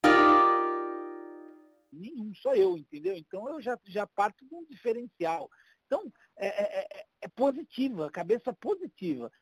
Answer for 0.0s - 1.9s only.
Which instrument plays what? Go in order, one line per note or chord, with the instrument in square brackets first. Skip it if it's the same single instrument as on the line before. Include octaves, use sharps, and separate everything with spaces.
[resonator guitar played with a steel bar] D#4 F4 G4 A#4 D5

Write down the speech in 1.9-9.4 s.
Nenhum, só eu, entendeu? Então eu já, já parto de um diferencial. Então, é, é, é, é, positiva, cabeça positiva.